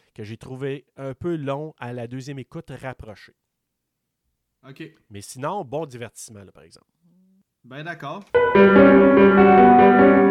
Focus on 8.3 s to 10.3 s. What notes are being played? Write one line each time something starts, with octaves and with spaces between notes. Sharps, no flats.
B4
G3
C#4
C#4
G3
F#4
B3
G3
C#4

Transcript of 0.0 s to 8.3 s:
que j'ai trouvé un peu long à la deuxième écoute rapprochée. Ok. Mais sinon, bon divertissement, là, par exemple. Ben d'accord.